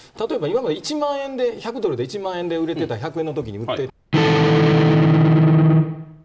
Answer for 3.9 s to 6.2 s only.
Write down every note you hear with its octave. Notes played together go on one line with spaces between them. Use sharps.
D#3 E3 A4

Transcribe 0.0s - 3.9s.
例えば今まで1万円で100ドルで1万円で売れてた100円の時に売ってい。